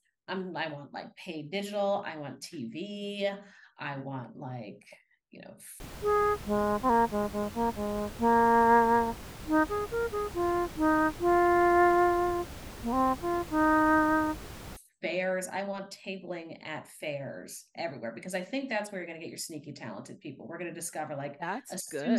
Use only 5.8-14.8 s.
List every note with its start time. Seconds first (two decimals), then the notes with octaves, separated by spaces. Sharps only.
6.03 G#4
6.46 G#3
6.82 C4
6.89 A#3
7.11 G#3
7.32 G#3
7.54 A#3
7.75 G#3
8.19 A#3
9.48 D#4
9.69 G#4
9.91 A#4
10.12 G#4
10.34 F4
10.77 D#4
11.21 F4
12.83 A#3
12.93 C4
13.21 F4
13.50 D#4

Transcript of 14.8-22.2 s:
fairs. I want tabling at fairs everywhere because I think that's where you're going to get your sneaky talented people. We're going to discover like that's a good.